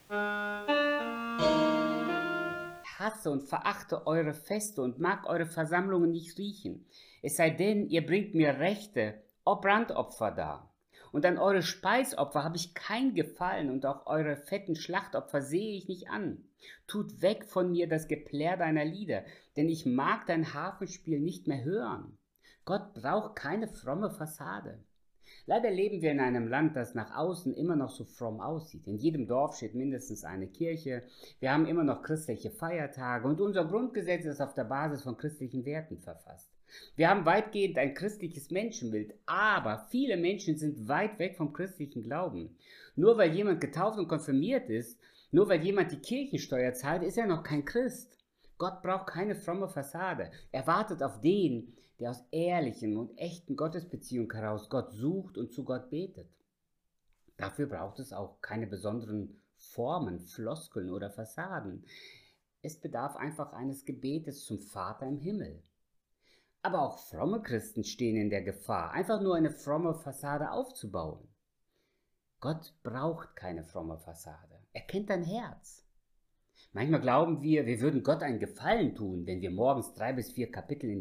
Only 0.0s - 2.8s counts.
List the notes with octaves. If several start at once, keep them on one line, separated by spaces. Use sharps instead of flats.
G#3
D4
A#3
E3 G#3 D#4
F4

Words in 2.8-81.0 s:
hasse und verachte eure Feste und mag eure Versammlungen nicht riechen. Es sei denn, ihr bringt mir Rechte Brandopfer dar. Und an eure Speisopfer habe ich kein Gefallen und auch eure fetten Schlachtopfer sehe ich nicht an. Tut weg von mir das Geplär deiner Lieder, denn ich mag dein Hafenspiel nicht mehr hören. Gott braucht keine fromme Fassade. Leider leben wir in einem Land, das nach außen immer noch so fromm aussieht. In jedem Dorf steht mindestens eine Kirche. Wir haben immer noch christliche Feiertage und unser Grundgesetz ist auf der Basis von christlichen Werten verfasst. Wir haben weitgehend ein christliches Menschenbild, aber viele Menschen sind weit weg vom christlichen Glauben. Nur weil jemand getauft und konfirmiert ist, nur weil jemand die Kirchensteuer zahlt, ist er noch kein Christ. Gott braucht keine fromme Fassade. Er wartet auf den, der aus ehrlichen und echten Gottesbeziehungen heraus Gott sucht und zu Gott betet. Dafür braucht es auch keine besonderen Formen, Floskeln oder Fassaden. Es bedarf einfach eines Gebetes zum Vater im Himmel. Aber auch fromme Christen stehen in der Gefahr, einfach nur eine fromme Fassade aufzubauen. Gott braucht keine fromme Fassade. Er kennt dein Herz. Manchmal glauben wir, wir würden Gott einen Gefallen tun, wenn wir morgens drei bis vier Kapitel in